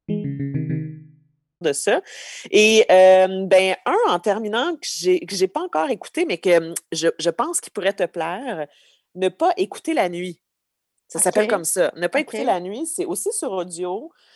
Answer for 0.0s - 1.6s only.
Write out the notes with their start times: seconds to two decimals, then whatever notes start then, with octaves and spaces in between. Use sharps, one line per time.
0.08 E3 G#3
0.24 C#3
0.40 C#3
0.54 C3 D#3
0.69 C3 D#3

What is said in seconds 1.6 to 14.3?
de ça. Et euh, ben un, en terminant, que j'ai que j'ai pas encore écouté, mais que hum, je, je pense qu'il pourrait te plaire, ne pas écouter la nuit. Ça s'appelle comme ça. Ne pas écouter la nuit, c'est aussi sur audio.